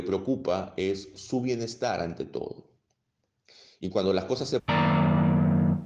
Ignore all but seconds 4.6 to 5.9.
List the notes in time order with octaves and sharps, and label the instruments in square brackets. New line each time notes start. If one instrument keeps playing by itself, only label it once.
[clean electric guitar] F#2 D#3 A#3 D5 A#5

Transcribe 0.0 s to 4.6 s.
preocupa es su bienestar ante todo. Y cuando las cosas se